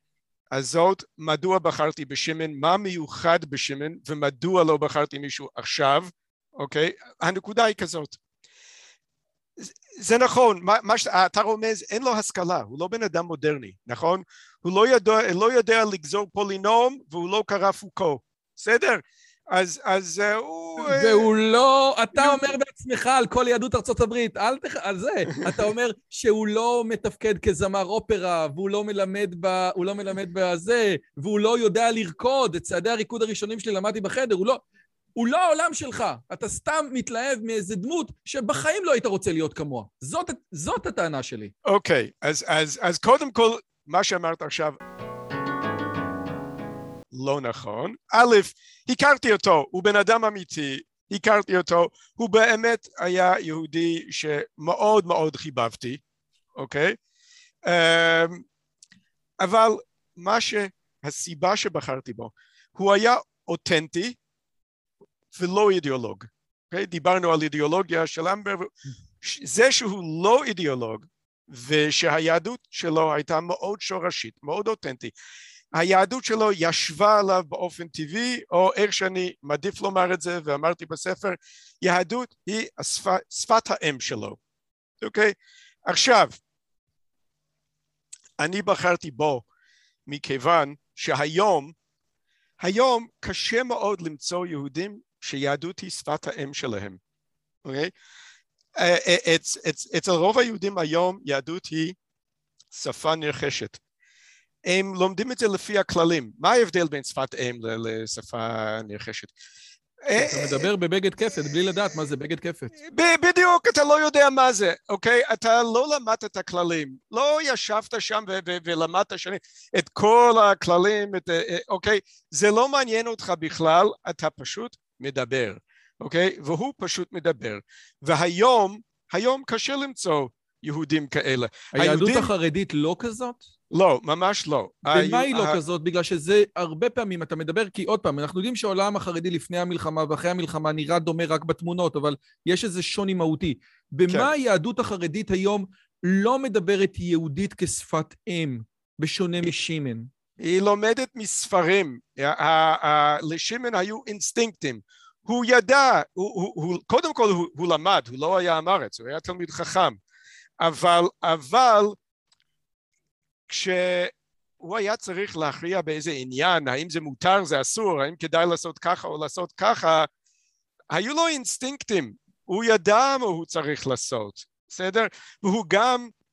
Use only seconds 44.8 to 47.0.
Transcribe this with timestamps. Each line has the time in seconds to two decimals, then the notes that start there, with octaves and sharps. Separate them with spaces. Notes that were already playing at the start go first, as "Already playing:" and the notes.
Already playing: F#3 B3 G#4 B4
44.99 B2 A3
45.30 C#3 F#3 B3 F#4 A4
45.46 D4 F#4
45.61 G#2 E3 A3 E4 G#4
45.78 D4 F#4
45.94 F#2 E3 G#3 B3
46.26 E2 C#3 G#3 B3
46.58 A2 E3 G#3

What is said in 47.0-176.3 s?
לא נכון. א', הכרתי אותו, הוא בן אדם אמיתי, הכרתי אותו, הוא באמת היה יהודי שמאוד מאוד חיבבתי, אוקיי? אמ, אבל מה שהסיבה שבחרתי בו, הוא היה אותנטי ולא אידיאולוג, אוקיי? דיברנו על אידיאולוגיה של אמבר, זה שהוא לא אידיאולוג ושהיהדות שלו הייתה מאוד שורשית, מאוד אותנטית, היהדות שלו ישבה עליו באופן טבעי, או איך שאני מעדיף לומר את זה, ואמרתי בספר, יהדות היא השפת, שפת האם שלו, אוקיי? עכשיו, אני בחרתי בו מכיוון שהיום, היום קשה מאוד למצוא יהודים שיהדות היא שפת האם שלהם, אוקיי? אצל רוב היהודים היום יהדות היא שפה נרכשת. הם לומדים את זה לפי הכללים. מה ההבדל בין שפת אם לשפה נרכשת? אתה מדבר בבגד כפת, בלי לדעת מה זה בגד כפת. בדיוק, אתה לא יודע מה זה, אוקיי? אתה לא למדת את הכללים. לא ישבת שם ולמדת שנים את כל הכללים, את, אה, אוקיי? זה לא מעניין אותך בכלל, אתה פשוט מדבר, אוקיי? והוא פשוט מדבר. והיום, היום קשה למצוא יהודים כאלה. היהדות היהודים... החרדית לא כזאת? לא, ממש לא. ומה היא לא כזאת? בגלל שזה הרבה פעמים, אתה מדבר, כי עוד פעם, אנחנו יודעים שהעולם החרדי לפני המלחמה ואחרי המלחמה נראה דומה רק בתמונות, אבל יש איזה שוני מהותי. במה כן. היהדות החרדית היום לא מדברת יהודית כשפת אם, בשונה משימן? היא לומדת מספרים. לשימן היו אינסטינקטים. הוא ידע, הוא, הוא, הוא, קודם כל הוא, הוא למד, הוא לא היה ארץ, הוא היה תלמיד חכם. אבל, אבל כשהוא היה צריך להכריע באיזה עניין, האם זה מותר, זה אסור, האם כדאי לעשות ככה או לעשות ככה, היו לו אינסטינקטים, הוא ידע מה הוא צריך לעשות, בסדר? והוא גם